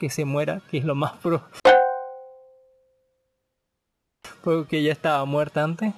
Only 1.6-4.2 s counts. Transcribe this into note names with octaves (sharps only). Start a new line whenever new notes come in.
C5 F#5 G5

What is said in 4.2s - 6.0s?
porque ya estaba muerta antes.